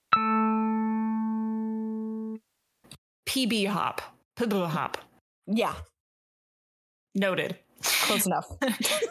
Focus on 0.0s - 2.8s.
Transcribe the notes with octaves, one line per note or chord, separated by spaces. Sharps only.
A3 E6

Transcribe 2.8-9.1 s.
PB hop. PB hop. Yeah, Noted. close enough.